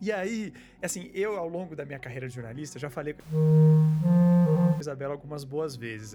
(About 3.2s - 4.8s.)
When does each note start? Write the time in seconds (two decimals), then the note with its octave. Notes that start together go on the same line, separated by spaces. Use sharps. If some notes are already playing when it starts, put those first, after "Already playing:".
3.27 D#3
3.97 F3
4.46 D#3
4.56 F3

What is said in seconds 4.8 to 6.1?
Isabela algumas boas vezes.